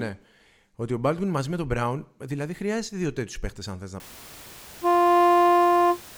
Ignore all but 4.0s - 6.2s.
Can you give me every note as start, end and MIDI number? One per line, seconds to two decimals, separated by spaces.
4.84 5.90 65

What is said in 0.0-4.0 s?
ναι. Ότι ο Baldwin μαζί με τον Brown, δηλαδή χρειάζεται δύο τέτοιους παίχτες αν θες να